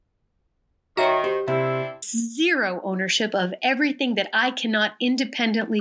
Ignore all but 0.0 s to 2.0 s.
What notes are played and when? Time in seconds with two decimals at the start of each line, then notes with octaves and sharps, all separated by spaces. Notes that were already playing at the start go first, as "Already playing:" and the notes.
0.97 D#3 F#4 C#5 E5 A#5
1.24 G4 C5
1.48 C3 C4 D4 E4 E5 E6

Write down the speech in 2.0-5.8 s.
zero ownership of everything that I cannot independently